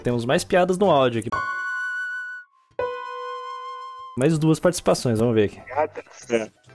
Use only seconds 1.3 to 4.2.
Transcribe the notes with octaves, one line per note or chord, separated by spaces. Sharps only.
C6 C#6 F#6
B4 C6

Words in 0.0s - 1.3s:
Temos mais piadas no áudio aqui.